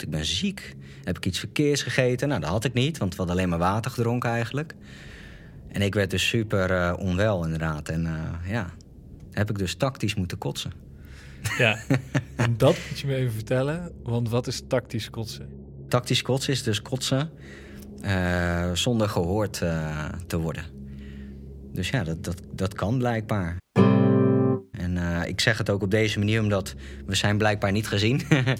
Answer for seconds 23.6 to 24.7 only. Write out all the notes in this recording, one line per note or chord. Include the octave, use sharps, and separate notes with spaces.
A2 C3 G3 C4